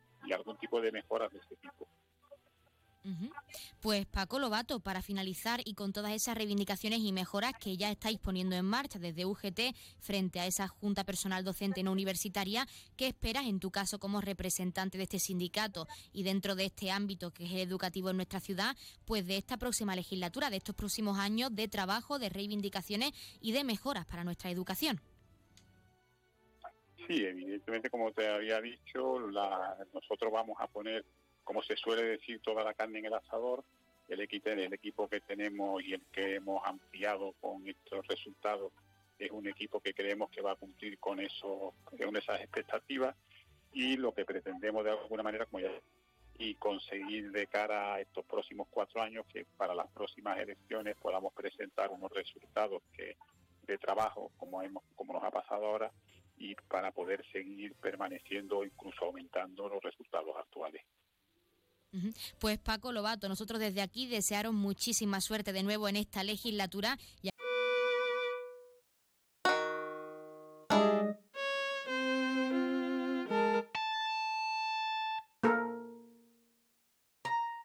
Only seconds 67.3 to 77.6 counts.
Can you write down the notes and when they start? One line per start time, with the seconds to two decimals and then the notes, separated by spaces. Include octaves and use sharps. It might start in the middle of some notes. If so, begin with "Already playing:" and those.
67.42 B4 D6
69.45 D#3 F#4
70.70 G3 G#3 D4 E4 G#4 D#5
71.36 C#5
71.88 C4 C5
72.53 F4
73.28 G#3 A#4 A5
73.75 A5
75.44 A#3 A4 A#4
77.25 A#5